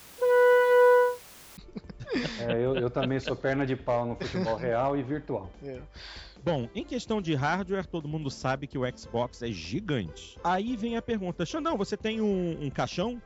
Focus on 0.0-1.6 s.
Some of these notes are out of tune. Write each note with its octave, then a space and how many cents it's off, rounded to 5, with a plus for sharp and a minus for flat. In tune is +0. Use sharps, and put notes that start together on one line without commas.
B4 -5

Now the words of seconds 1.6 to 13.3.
É, eu, eu também sou perna de pau no futebol real e virtual. é. Bom, em questão de hardware, todo mundo sabe que o Xbox é gigante. Aí vem a pergunta: Xandão, você tem um, um caixão?